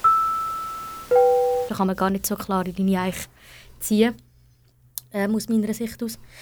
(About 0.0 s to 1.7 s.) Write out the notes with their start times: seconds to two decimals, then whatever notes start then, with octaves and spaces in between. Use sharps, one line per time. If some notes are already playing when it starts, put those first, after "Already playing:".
0.04 E6
1.11 B4 G5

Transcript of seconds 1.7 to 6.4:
Da kann man gar nicht so klare Linie eigentlich ziehen, äh, aus meiner Sicht aus.